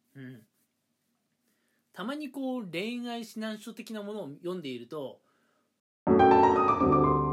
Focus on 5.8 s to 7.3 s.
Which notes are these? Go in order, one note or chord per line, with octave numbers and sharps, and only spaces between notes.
F#2 F#3 A3
G5
A5
A#5
D#6
D6
D2 D3 G3 C4 D6
D6
C6